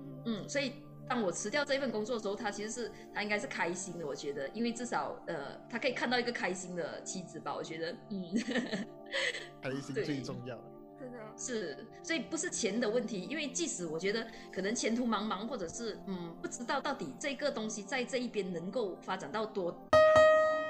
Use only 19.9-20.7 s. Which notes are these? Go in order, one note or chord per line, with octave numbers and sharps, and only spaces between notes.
D#5
D#5